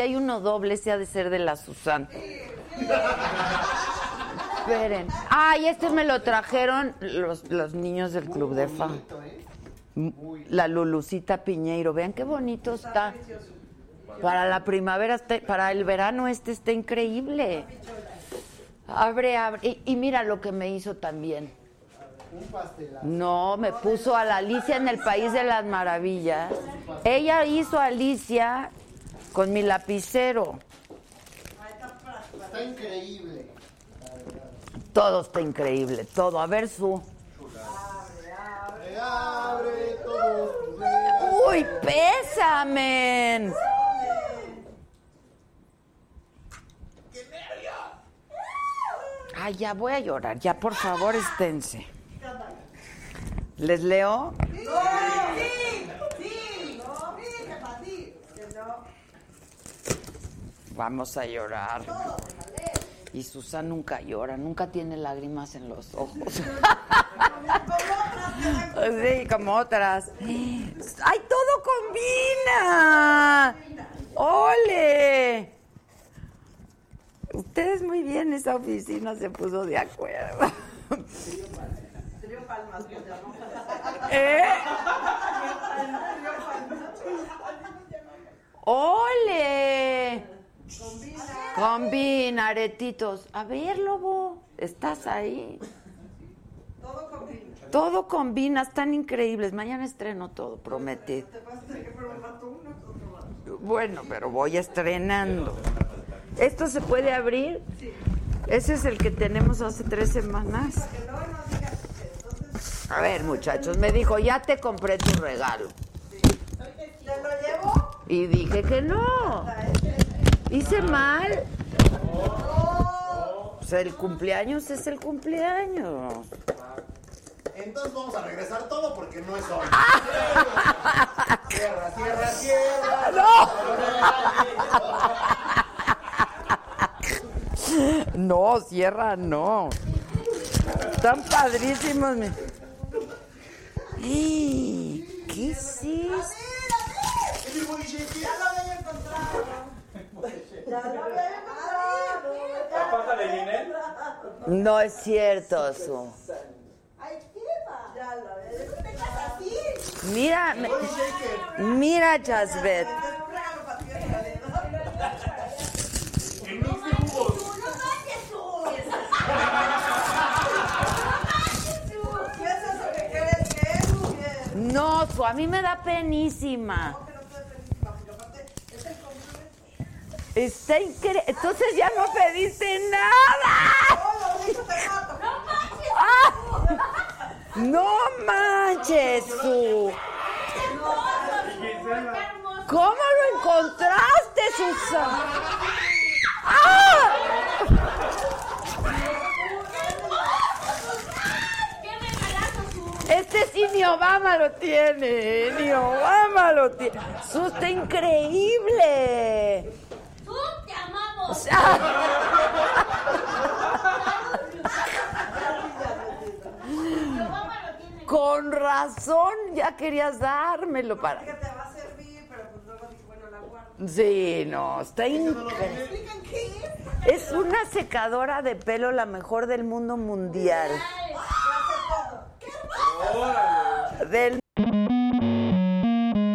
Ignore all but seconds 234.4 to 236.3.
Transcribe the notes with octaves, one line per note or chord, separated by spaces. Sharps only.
G#3
A#3
G#3
B3
B3
G#2 A#3
F#3
A#3
G#3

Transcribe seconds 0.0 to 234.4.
hay uno doble, ese ha de ser de la Susan. Esperen. Ay, este me lo trajeron los, los niños del club de fan. La Lulucita Piñeiro, vean qué bonito está. Para la primavera, está- para el verano este está increíble. Abre, abre. Y, y mira lo que me hizo también. Un pastelazo. No, me puso a la Alicia en el País de las Maravillas. Ella hizo a Alicia con mi lapicero. Está increíble. Todo está increíble, todo. A ver su. Abre, abre. ¡Uy, pésame! Ay, ya voy a llorar. Ya, por favor, esténse. ¿Les leo? Sí, no, sí, jefa, sí. Que no. Vamos a llorar. Y Susan nunca llora, nunca tiene lágrimas en los ojos. Sí, como otras. ¡Ay, todo combina! ¡Ole! Ustedes muy bien, esa oficina se puso de acuerdo. ¿Eh? ¡Ole! Combina, aretitos. A ver, lobo, ¿estás ahí? Todo combina. Todo combina, están increíbles. Mañana estreno todo, prometí. Te vas a tener que probar tú uno, otro vato. Bueno, pero voy estrenando. ¿Esto se puede abrir? Ese es el que tenemos hace tres semanas. A ver, muchachos, me dijo, ya te compré tu regalo. ¿Te lo llevo? Y dije que no. Hice mal. Pues el cumpleaños es el cumpleaños. Entonces vamos a regresar todo porque no es hoy. Cierra, cierra, cierra. No, cierra, no. Están padrísimos. ¿Qué es esto? No es cierto, Su. Mira, me- mira, Jasbet. No, Su, a mí me da penísima. No, que no estoy feliz, porque aparte es el complemento. Está increíble. Entonces ya no pediste nada. Mato. ¡Ah! No manches, su. ¿Cómo lo encontraste, Susana? ¡Ah! Este sí ni Obama lo tiene, ni Obama lo tiene. Su está increíble. Con razón ya querías dármelo para. Que te va a servir, pero pues luego dije, bueno, la guardo. Sí, no, está increíble. ¿Explican qué es? Es una secadora de pelo la mejor del mundo mundial. Del